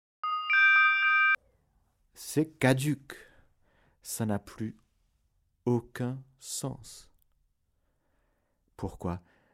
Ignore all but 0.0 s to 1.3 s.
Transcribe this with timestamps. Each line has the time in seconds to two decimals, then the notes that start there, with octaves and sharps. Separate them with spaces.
0.24 D#6
0.50 G6 D7
0.76 D#6
1.03 G6 D7